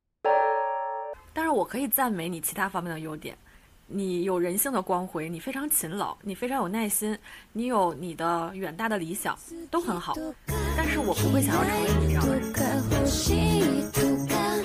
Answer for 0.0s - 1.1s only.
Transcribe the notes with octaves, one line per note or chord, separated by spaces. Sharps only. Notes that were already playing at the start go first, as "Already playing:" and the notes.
A4 C#5 D5 G5 A#5